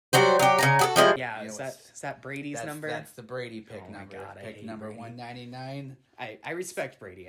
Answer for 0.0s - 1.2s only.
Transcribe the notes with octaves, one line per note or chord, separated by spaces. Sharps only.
F#3 G3 F#4 C5
F#3 G4
C#3 G#5 A#5
F#4 G#4 A4
F3 G3 G#3 E4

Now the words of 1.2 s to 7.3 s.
Yeah, you know is that what's- that Brady's that's, number? That's the Brady pick Oh my number. God, I pick hate number 199. I, I respect Brady.